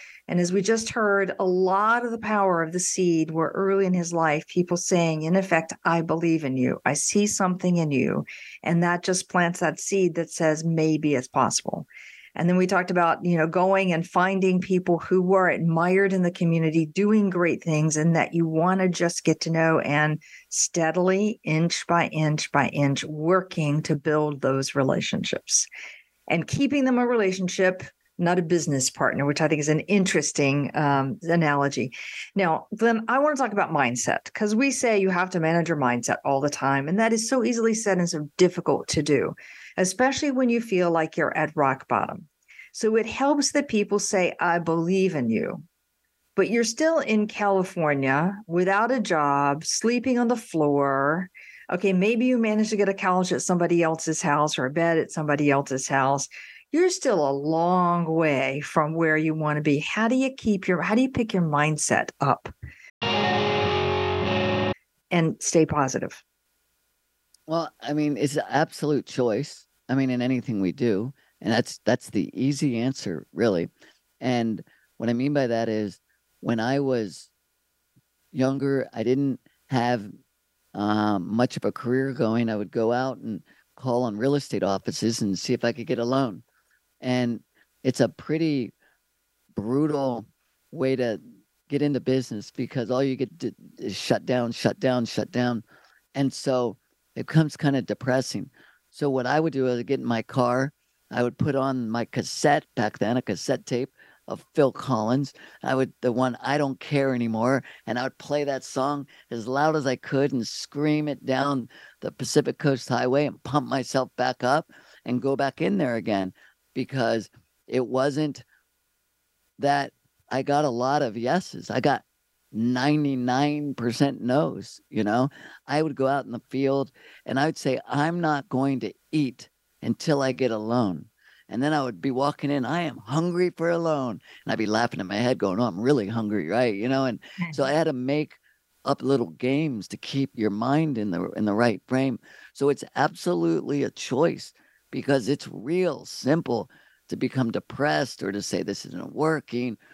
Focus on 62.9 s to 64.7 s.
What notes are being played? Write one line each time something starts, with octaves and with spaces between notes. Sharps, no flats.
G#2 F#3 A#4
G#4
F#4
G#4
F#2 F#3
G#2 F#3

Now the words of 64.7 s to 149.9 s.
and stay positive? Well, I mean, it's an absolute choice. I mean, in anything we do and that's that's the easy answer really and what i mean by that is when i was younger i didn't have um, much of a career going i would go out and call on real estate offices and see if i could get a loan and it's a pretty brutal way to get into business because all you get to is shut down shut down shut down and so it becomes kind of depressing so what i would do is I'd get in my car I would put on my cassette back then, a cassette tape of Phil Collins. I would the one I don't care anymore, and I would play that song as loud as I could and scream it down the Pacific Coast Highway and pump myself back up and go back in there again because it wasn't that I got a lot of yeses. I got 99% no's, you know. I would go out in the field and I would say I'm not going to eat until I get a loan. And then I would be walking in, I am hungry for a loan. And I'd be laughing in my head, going, Oh, I'm really hungry, right? You know, and so I had to make up little games to keep your mind in the in the right frame. So it's absolutely a choice because it's real simple to become depressed or to say this isn't working